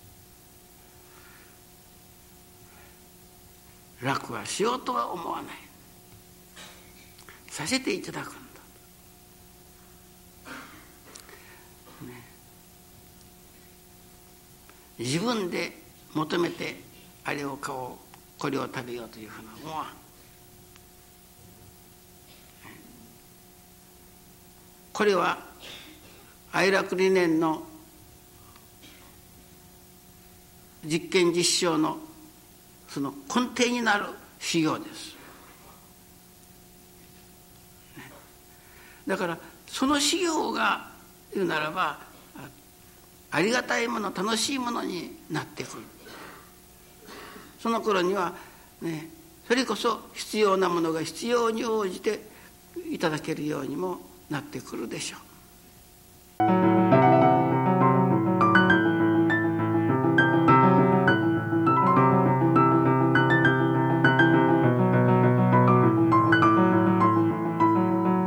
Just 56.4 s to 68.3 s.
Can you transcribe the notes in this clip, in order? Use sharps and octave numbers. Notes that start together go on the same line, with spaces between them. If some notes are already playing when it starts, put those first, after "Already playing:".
Already playing: A2 F#5
F#3
A2
F#3
C3 E5
F#5
E3
E5
C3 F#5
E3
C3
F#3
C3 C6
F#3
A2
F#3
A2 D6
F#3 F#6
A2 G6
E3
A2
E3
A2 A6
E3
A2
E3
C3
E3
C3 G6
E3
C3 E6
F#3
C3
F#3
A2 F#6
E3
A2
E3
C3 E6
B5
F#3 C6
C3 D6
F#3
C3
E3
C3 E6
E3
C3
E3
C3 F#6
E3 A6
C3 G6
E3
C3
E3
C3 F#6
E3 G6
C3
E3
B2
F#3
B2
F#3
B2
F#3
B2 B5
F#3 D6
A2
E3
A2 C6
E3
F#6
A2 D6
F#3
A2
F#3
A2 C6
E3
A2
E3
A2 B5
F#3
A2
F#3